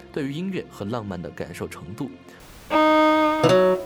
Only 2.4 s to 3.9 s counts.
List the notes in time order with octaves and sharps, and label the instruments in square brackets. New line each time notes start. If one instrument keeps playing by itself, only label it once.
[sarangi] D#4
[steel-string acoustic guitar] E3
F#3